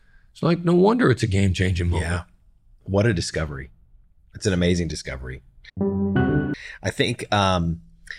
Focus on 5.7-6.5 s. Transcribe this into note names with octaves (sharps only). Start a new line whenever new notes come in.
F#2 G3
E2 C3 F#4 F#6
C2 D3